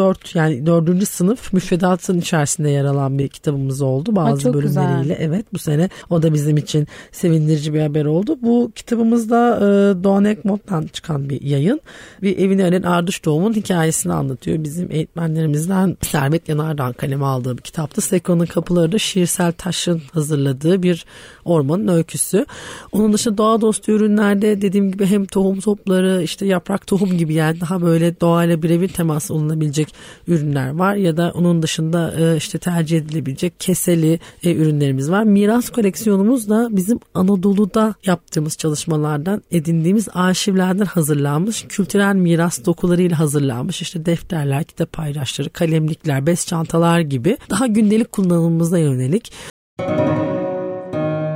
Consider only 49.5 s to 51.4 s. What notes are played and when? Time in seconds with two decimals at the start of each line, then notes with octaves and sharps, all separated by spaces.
49.79 F#3
49.88 D#3
49.98 C#3
50.07 D#3
50.16 F#3
50.93 D#3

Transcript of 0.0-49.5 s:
dört yani dördüncü sınıf müfredatın içerisinde yer alan bir kitabımız oldu. Bazı çok bölümleriyle. güzel. Evet bu sene o da bizim için sevindirici bir haber oldu. Bu kitabımızda e, Doğan Ekmot'tan çıkan bir yayın. Bir evini arayan Ardış Tohum'un hikayesini anlatıyor. Bizim eğitmenlerimizden Servet Yanardağ kaleme aldığı bir kitaptı. Seko'nun kapıları Şiirsel Taş'ın hazırladığı bir ormanın öyküsü. Onun dışında doğa dostu ürünlerde dediğim gibi hem tohum topları işte yaprak tohum gibi yani daha böyle doğayla birebir temas olunabilecek ürünler var. Ya da onun dışında e, işte tercih edilebilecek keseli e, ürünlerimiz var. Miras koleksiyonumuz da bizim Anadolu'da yaptığımız çalışmalardan edindiğimiz arşivlerden hazırlanmış kültürel miras dokularıyla hazırlanmış işte defterler, kitap paylaşları, kalemlikler, bez çantalar gibi daha gündelik kullanımımıza yönelik